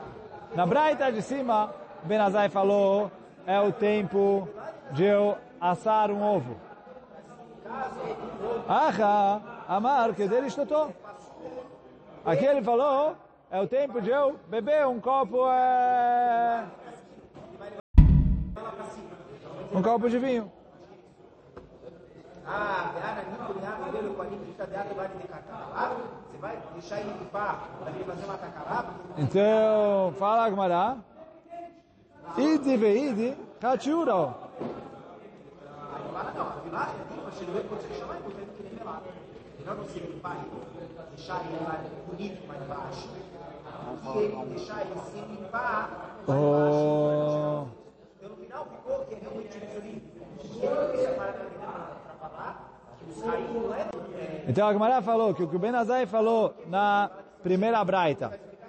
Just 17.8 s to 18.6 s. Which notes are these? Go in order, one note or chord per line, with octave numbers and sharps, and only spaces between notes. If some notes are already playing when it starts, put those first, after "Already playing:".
D3
F3
D#3